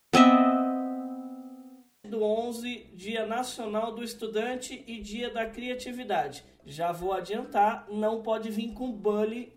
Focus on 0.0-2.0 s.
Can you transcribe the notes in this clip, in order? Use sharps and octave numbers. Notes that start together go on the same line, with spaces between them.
B3 C4 D#5 E5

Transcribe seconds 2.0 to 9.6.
do 11, Dia Nacional do Estudante e Dia da Criatividade. Já vou adiantar, não pode vir com bully